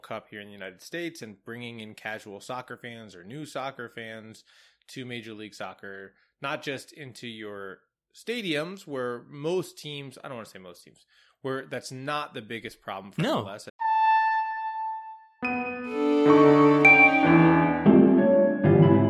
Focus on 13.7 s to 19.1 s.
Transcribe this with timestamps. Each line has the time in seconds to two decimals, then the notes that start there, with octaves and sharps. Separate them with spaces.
13.81 A5
15.42 B3 D#7
15.89 D4 A4
16.26 D3 D#4 C#6
16.85 C#4 D#4 G5 D7
17.23 E2 E3 D4
17.86 G3 A3 C4 F4 A4
18.17 D4 C#5
18.64 G2 D3 E3 G3 B3 F4
18.82 G#2 C3 E4 B5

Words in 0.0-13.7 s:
Cup here in the United States and bringing in casual soccer fans or new soccer fans to Major League Soccer, not just into your stadiums where most teams, I don't want to say most teams, where that's not the biggest problem for No, MLS.